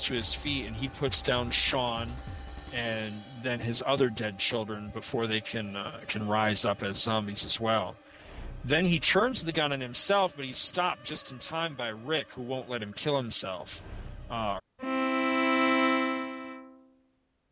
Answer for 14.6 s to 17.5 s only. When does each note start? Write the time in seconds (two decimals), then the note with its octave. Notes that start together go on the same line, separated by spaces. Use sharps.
14.84 C4 E4